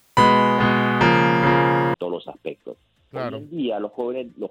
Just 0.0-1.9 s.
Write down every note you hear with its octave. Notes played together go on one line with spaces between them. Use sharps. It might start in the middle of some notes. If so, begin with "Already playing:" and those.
B2 G#3 B3 B5
B2 G#3 B3
C#3 F3 A#3
C#3 F3 A#3